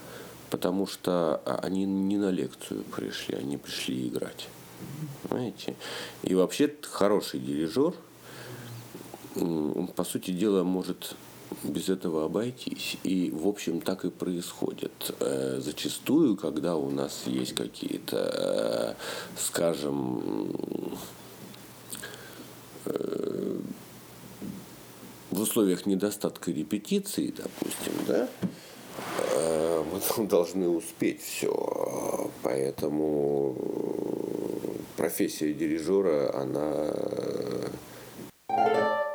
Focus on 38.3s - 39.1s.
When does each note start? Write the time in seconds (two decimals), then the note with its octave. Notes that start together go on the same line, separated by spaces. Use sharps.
38.49 G5
38.58 F5
38.66 A4
38.74 D5